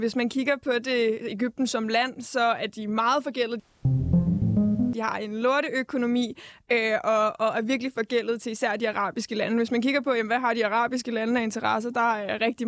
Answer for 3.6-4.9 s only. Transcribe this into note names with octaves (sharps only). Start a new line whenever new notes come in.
C3
E1
F3
G2
A2
G#3
B3